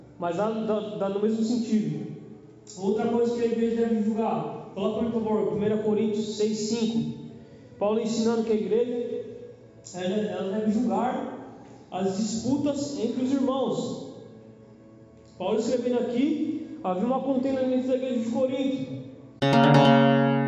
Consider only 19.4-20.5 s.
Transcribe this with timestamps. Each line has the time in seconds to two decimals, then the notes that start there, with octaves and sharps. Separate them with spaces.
19.42 C#3
19.53 A#3
19.64 D3
19.74 C#3
19.85 A#3